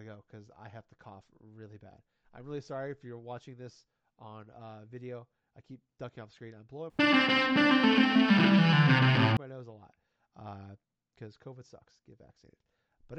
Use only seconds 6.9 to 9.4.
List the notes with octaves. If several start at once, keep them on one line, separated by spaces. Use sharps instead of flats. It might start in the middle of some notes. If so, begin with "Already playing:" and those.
D4
C4
C4
D4
C4
A3
C4
A3
G3
E3
G3
E3
D3
C3
C3
A2